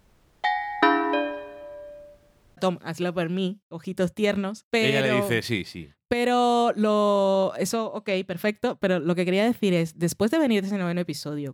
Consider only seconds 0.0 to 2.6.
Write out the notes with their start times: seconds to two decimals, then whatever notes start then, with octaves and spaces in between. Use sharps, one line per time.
0.44 F#5 G#5 A#6
0.82 D4 E4 G#4 F5 B5
1.13 D5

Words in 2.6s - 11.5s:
Tom, hazlo por mí, ojitos tiernos. Pero, Ella le dice, sí, sí. Pero lo. Eso, ok, perfecto. Pero lo que quería decir es: después de venir de ese noveno episodio,